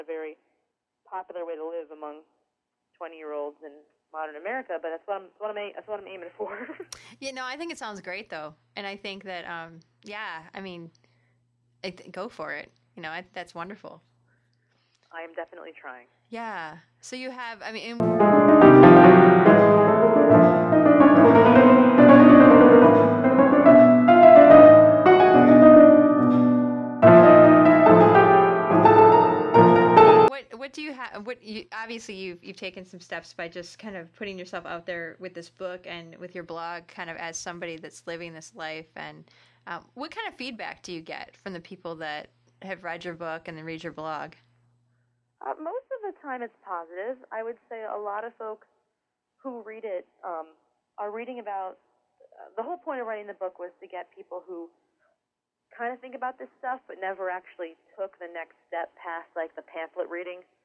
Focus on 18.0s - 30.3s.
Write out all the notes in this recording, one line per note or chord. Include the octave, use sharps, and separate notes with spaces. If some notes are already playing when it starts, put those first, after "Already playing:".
Already playing: A#2 F3 A3 A4
G#3 G#4
D4
D#4
C3 D#3 G3 G4
F3 F4
G4
F#3 F#4
A2 E3 G#3 G#4
G#4
A3 A4
A#3 A#4
D4 D5
A#2 F3 E4 E5
D#4 D#5
D4 D5
C#4 C#5
A2 E3
A#3 A#4
A#3 A#4
B3 B4
C4 C5
B2 D4 D5
C#4 C#5
D#4 D#5
D4 D5
C4 C5
A#3 A#4
B3 B4
A#3 A#4
A2 E3 B3 B4
C4 C5
C#4 C#5
D4 D5
B2 E4 E5
F4 F5
E4 E5
D4 D5
A2 E3 D#4 D#5
F#4 F#5
G#4 G#5
B2 D4 D5
D#4 D#5
D#4 D#5
D4 D5
B2
A#2 F3 E4 E5
D#4 D#5
D#4 D#5
E4 E5
A2 F3 A4 A5
G#4 G#5
G4 G5
A2 F3 G#4 G#5
A4 A5
A4 A5
A#4 A#5
A#2 F3 A#4 A#5
A#4 A#5
A4 A5
G#4 G#5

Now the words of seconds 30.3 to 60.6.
what what do you have? What you obviously you've you've taken some steps by just kind of putting yourself out there with this book and with your blog, kind of as somebody that's living this life. And um, what kind of feedback do you get from the people that have read your book and then read your blog? Uh, most of the time, it's positive. I would say a lot of folks who read it um, are reading about. The whole point of writing the book was to get people who kind of think about this stuff, but never actually took the next step past like the pamphlet reading.